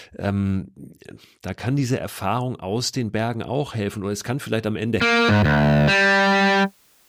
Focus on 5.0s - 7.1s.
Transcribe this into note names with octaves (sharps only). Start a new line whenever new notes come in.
A#3
G#2
D2
G3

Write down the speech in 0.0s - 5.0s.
ähm, da kann diese Erfahrung aus den Bergen auch helfen oder es kann vielleicht am Ende